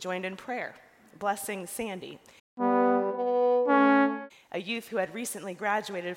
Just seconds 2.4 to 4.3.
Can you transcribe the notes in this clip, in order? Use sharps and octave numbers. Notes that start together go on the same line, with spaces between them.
G3 B3
B3
A3 C#4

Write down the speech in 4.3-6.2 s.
a youth who had recently graduated